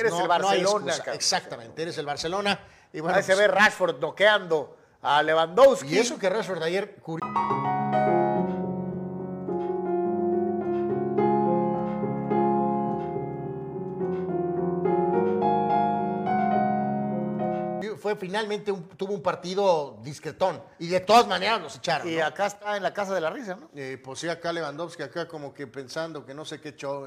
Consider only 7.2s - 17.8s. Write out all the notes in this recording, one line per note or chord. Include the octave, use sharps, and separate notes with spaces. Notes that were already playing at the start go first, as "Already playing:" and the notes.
C#2 B5 D#6
A#5 C#6
B5
C#3 A#5 C#6
F#5 A#5
C#2
D#5 F#5
F3 F4 G#4
F4
F#2 F#4
C#3
F#2
F#3
F#3 F4 G#4
F#4
F#3
F4
G#2
F4
G#2 F#4
F#4
C#2 F4
C#3 F#4
C#2 F4 G#4
F3
C#2
C#3
C#2 F4 G#4
F3
D#2
C#3
D#2
F#3
F2 F#4
D#3 F4
F2 F#4
F#3 F4 G#4
G#2 F#4 A#4
D#3 F5 G#5
G#2 F5 G#5
F#3
C#2 F#5
F5
C#3 D#5 F#5
C#2
F3
F3 D#5 F#5